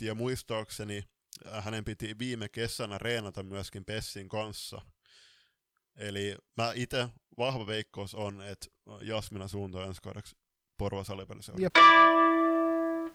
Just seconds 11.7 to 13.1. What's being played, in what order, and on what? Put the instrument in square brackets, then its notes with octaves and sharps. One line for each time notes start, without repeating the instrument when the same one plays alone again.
[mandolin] E4 D5